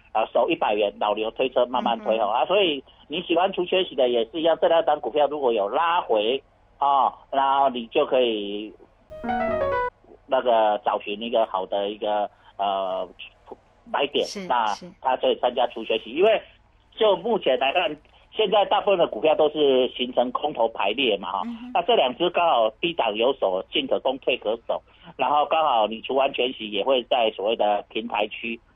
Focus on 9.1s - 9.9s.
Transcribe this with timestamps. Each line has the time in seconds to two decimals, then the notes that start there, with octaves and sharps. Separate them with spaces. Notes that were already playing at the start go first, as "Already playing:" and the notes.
Already playing: D#5
9.23 A#3
9.29 F#5
9.40 E5
9.47 F#2 D#5
9.61 C#5
9.72 B4